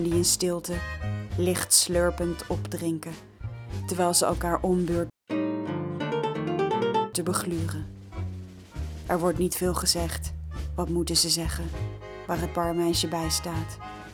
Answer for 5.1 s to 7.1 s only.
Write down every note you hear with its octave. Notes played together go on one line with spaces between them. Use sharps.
A2 G3 D#4
G2 D3 F3
D#2 D3 A3 D4
A#4
A4
F2 D#3 A3
F4
G4
C2 A#2 G3 A4
A#4
A4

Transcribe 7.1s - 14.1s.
te begluren. Er wordt niet veel gezegd. Wat moeten ze zeggen? Waar het barmeisje bij staat.